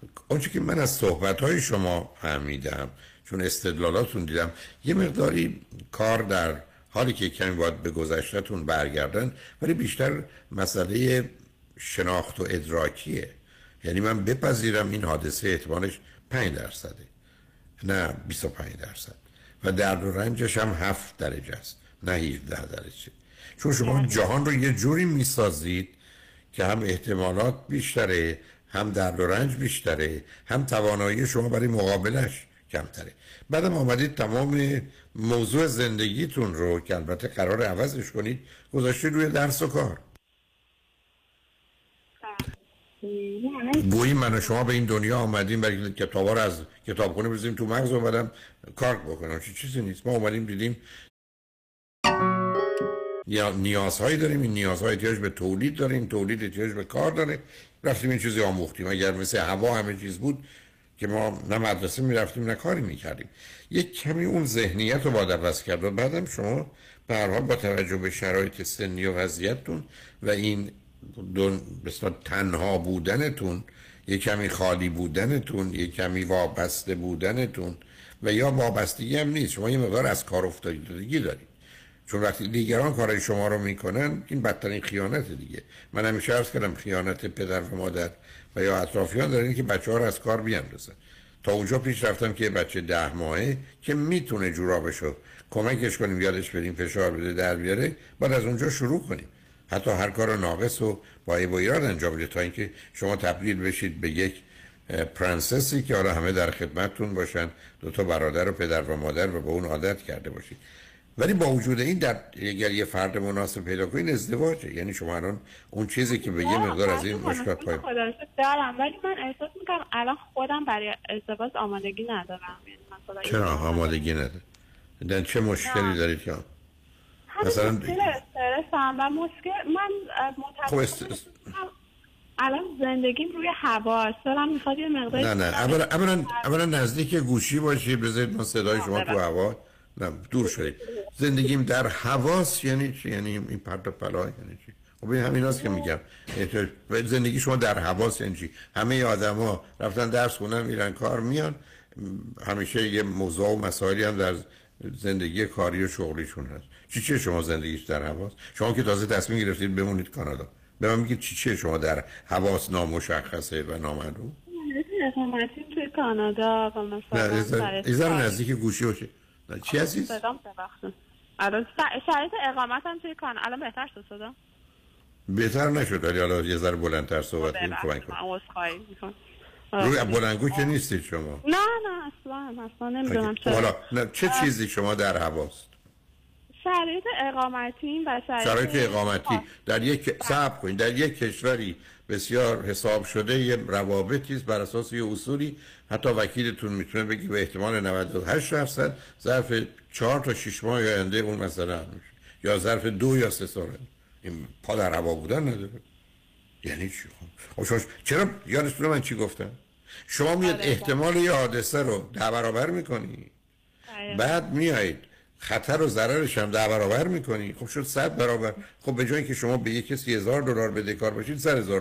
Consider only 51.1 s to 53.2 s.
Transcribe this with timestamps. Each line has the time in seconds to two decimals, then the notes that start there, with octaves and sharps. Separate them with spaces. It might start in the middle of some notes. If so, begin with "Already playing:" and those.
52.05 F#4 D5 F5 A5 A#5 D6
52.19 A#2 F#3 C#5 E5
52.55 G4 G#4 D#5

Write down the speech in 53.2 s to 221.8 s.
نیازهایی داریم. این نیازهای احتیاج به تولید داریم. تولید احتیاج به کار داره. رفتیم این چیزی آموختیم. اگر مثل هوا همه چیز بود که ما نه مدرسه می‌رفتیم نه کاری می‌کردیم. یک کمی اون ذهنیت رو باید عوض کرد. و بعدم شما به با توجه به شرایط سنی و وضعیتتون و این دون تنها بودنتون یک کمی خالی بودنتون یک کمی وابسته بودنتون و یا وابستگی هم نیست. شما یه مقدار از کار افتادگی دارید. چون وقتی دیگران کارای شما رو می‌کنن این بدترین خیانت دیگه. من همیشه عرض کردم خیانت پدر و مادر و یا اطرافیان دارن که بچه ها رو از کار بیاندازن. تا اونجا پیش رفتم که بچه ده ماهه که می‌تونه جورابشو کمکش کنیم یادش بدیم فشار بده در بیاره بعد از اونجا شروع کنیم. حتی هر کار ناقص رو با با ایراد انجام بده تا اینکه شما تبدیل بشید به یک پرنسسی که حالا همه در خدمتتون باشن. دو تا برادر و پدر و مادر و به اون عادت کرده باشید. ولی با وجود این در اگر یه فرد مناسب پیدا کنین ازدواجه. یعنی شما الان اون چیزی که به یه مقدار از این مشکلات پای دارم. ولی من احساس می‌کنم الان خودم برای ازدواج آمادگی ندارم. یعنی چرا آمادگی ندارم چه مشکلی دارید که؟ مثلا استرسم و مشکل من خب الان زندگیم روی هوا دلم می‌خواد یه مقدار نه نه. اولا اولا اولا نزدیک گوشی باشی. بذارید ما صدای شما تو هوا. نه دور شدید. زندگیم در حواس یعنی چی؟ یعنی این پرت پلا یعنی چی؟ خب این همین هست که میگم. زندگی شما در حواس یعنی چی؟ همه آدما رفتن درس خونن میرن کار میان. همیشه یه موضوع و مسائلی هم در زندگی کاری و شغلیشون هست. چی چه شما زندگیش در حواس؟ شما که تازه تصمیم گرفتید بمونید کانادا. به من میگید چی چه شما در حواس نامشخصه و نامعلوم؟ اقامتی توی کانادا و مثلا ایزار نزدیک گوشی باشه. چی عزیز؟ الان شرایط اقامتم توی کانادا الان بهتر شد صدا؟ بهتر نشد ولی حالا یه ذره بلندتر صحبت کنیم کمک کنیم. روی بلنگو که نیستید شما. نه نه اصلا اصلا نمی‌دونم چرا. حالا نه چه چیزی شما در هواست؟ شرایط اقامتی و شرایط, شرایط اقامتی. در یک صبر کنید. در یک کشوری بسیار حساب شده یه روابطی است بر اساس یه اصولی. حتی وکیلتون می‌تونه بگی به احتمال 98 درصد ظرف 4 تا 6 ماه آینده اون حل میشه. یا ظرف دو یا سه سال. این پا در هوا بودن نداره. یعنی چی؟ خب. چرا یادتونه من چی گفتم؟ شما میاد احتمال یه حادثه رو ده برابر می‌کنی. بعد میایید خطر و ضررش هم ده برابر می‌کنی. خب شد صد برابر. خب به جایی که شما به یک کسی هزار دلار بده کار باشید سر هزار